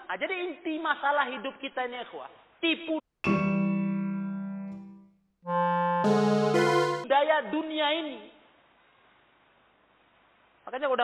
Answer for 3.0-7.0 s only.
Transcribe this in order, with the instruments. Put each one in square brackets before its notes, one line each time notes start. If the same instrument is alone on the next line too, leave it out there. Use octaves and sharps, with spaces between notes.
[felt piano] E3 G3 C#6 E7
[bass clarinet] F3
[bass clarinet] D3 [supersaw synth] G#3
[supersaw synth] F4 B4 C6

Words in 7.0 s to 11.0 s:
daya dunia ini. Makanya udah